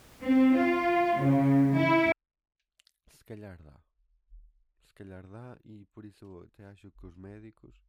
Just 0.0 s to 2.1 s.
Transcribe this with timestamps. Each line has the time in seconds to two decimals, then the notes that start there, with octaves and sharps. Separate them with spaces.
0.22 C4
0.56 F4
1.19 C#3
1.74 E4